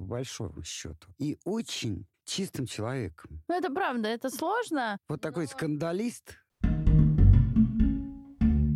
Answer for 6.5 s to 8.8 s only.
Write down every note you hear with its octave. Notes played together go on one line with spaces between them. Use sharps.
D#3
D#3
D#2
G1
C3
A3
C#4
D2